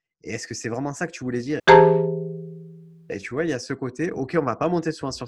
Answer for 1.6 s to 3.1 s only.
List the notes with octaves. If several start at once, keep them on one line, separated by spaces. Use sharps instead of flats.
E3 G4 G#4 C5 A5 A#5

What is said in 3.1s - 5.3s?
Et tu vois, il y a ce côté, ok, on va pas monter souvent sur